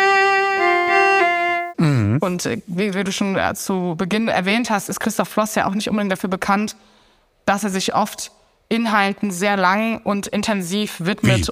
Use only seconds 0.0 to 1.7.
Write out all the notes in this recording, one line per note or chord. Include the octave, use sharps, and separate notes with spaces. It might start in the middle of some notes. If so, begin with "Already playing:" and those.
Already playing: G4
F4
G4
F4